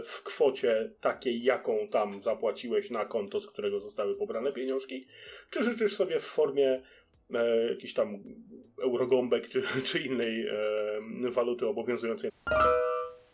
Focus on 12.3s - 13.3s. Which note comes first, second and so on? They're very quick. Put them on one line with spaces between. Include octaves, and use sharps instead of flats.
F6 D#5 D6 E6 B4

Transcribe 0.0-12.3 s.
w kwocie takiej, jaką tam zapłaciłeś na konto, z którego zostały pobrane pieniążki? Czy życzysz sobie w formie e, jakiś tam eurogąbek czy, czy innej e, waluty obowiązującej